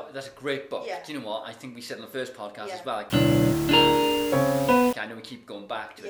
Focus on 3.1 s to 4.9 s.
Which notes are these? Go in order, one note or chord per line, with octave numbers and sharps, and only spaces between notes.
D1 B1 D4
D4 G#4 A#4
C#3 C4 C#5
B3 B4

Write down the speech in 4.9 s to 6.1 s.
I know we keep going back to it.